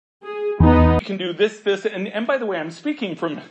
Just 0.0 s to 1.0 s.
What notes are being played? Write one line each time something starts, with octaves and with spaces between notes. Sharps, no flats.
G#4
E2 B3 D#4